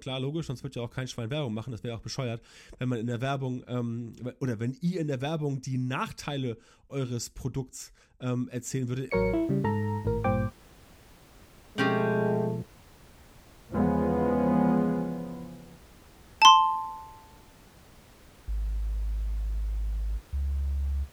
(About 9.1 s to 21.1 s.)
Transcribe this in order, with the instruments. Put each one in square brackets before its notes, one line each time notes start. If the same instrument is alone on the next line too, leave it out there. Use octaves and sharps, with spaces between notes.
[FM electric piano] A1 F#3 A#4 C#5 C#7
E4
C#3 G3
G#2 A4 A#5
G#1 A2 A#4
G#1 G2 A#2 C5 G5 D6
[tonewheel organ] B2 F3 [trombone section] G#3 A3 [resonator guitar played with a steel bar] C4 C#4 G4
[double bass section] E2 C#3 F3 G#3 B3
[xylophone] A5 C6
[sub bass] G#1
C#2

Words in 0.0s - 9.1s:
Klar, logisch, sonst wird ja auch kein Schwein Werbung machen. Das wäre auch bescheuert, wenn man in der Werbung ähm, oder wenn ihr in der Werbung die Nachteile eures Produkts ähm, erzählen würdet.